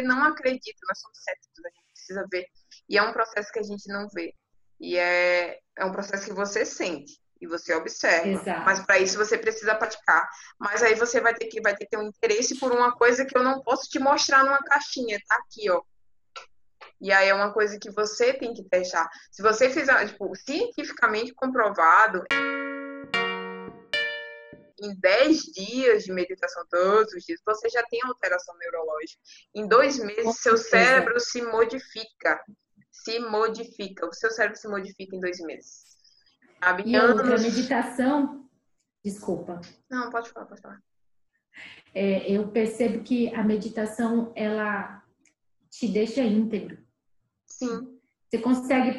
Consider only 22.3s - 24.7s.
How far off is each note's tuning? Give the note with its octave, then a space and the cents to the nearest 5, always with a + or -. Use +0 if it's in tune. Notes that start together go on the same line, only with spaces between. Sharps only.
C#4 +0 A#4 +10
F#3 +25 A#4 +0 F5 +0
A#4 +0 D5 +0